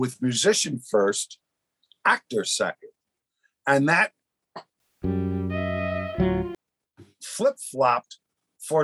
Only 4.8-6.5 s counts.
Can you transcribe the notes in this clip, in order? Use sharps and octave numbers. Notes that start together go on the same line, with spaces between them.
F#2 G3
D#5 E5
D1 F#3 F4